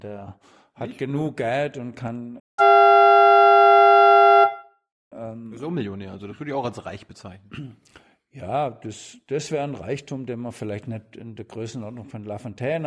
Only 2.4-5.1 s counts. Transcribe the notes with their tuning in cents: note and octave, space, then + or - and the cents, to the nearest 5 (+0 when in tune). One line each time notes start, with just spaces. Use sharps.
G4 +40 F5 -30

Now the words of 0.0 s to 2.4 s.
Der hat nicht? genug Geld und kann.